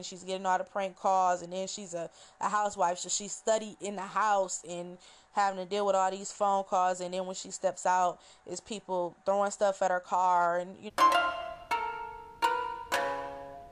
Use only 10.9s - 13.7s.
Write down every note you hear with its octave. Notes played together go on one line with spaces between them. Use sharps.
D3 E3 C6
E5 F5
A4 A#4
A#4 B4
C#3 C#4 B4